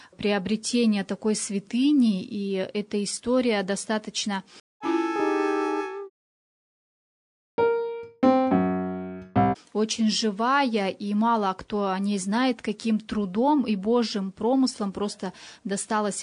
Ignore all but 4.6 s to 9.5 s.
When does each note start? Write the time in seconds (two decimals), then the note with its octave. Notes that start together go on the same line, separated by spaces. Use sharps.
4.83 C#4 E4 F4 A4 G#5
5.16 D#4 G4 G#4
7.58 A#4
8.23 C4
8.51 F#2
9.36 C2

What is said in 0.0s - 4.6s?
приобретения такой святыни, и эта история достаточно